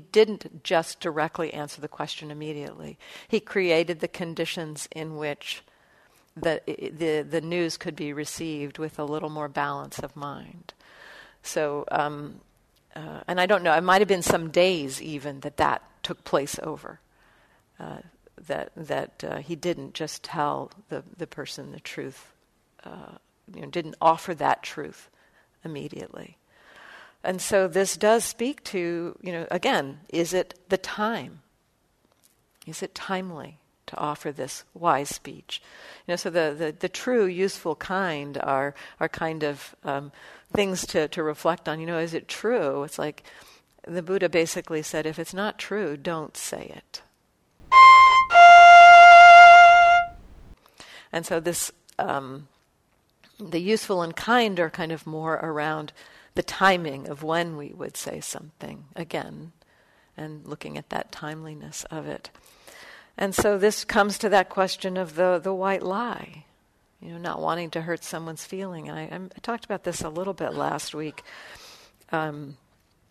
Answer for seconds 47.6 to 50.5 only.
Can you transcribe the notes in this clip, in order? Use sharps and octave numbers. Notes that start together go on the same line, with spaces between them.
C6
F5